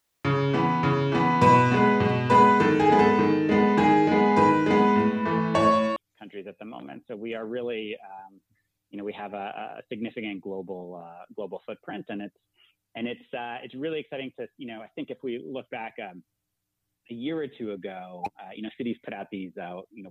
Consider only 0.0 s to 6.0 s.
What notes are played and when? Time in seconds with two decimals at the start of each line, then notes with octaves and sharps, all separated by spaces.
0.25 C#3
0.53 E3 B3
0.83 C#3
1.12 E3 B3
1.41 B2 B4
1.72 G#3 B3
2.00 B2
2.30 G#3 B3 B4
2.60 D#3 A4
2.80 G#4
2.90 G#3 B3
2.99 A4
3.19 D#3
3.49 G#3 B3
3.77 D#3 G#4
4.07 G#3 B3
4.36 D#3 B4
4.66 G#3 B3
4.95 A2
5.25 E3 A3
5.54 A2 C#5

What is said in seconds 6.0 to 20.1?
countries at the moment. So we are really um, you know we have a, a significant global uh, global footprint, and it's and it's uh, it's really exciting to you know I think if we look back um, a year or two ago, uh, you know cities put out these uh, you know